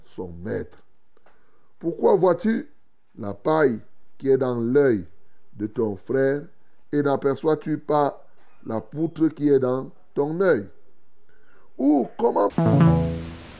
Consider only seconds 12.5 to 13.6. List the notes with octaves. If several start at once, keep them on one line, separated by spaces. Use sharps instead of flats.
E3
A2
C#3
E3
E2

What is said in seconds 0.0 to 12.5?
son maître. Pourquoi vois-tu la paille qui est dans l'œil de ton frère et n'aperçois-tu pas la poutre qui est dans ton œil? Ou comment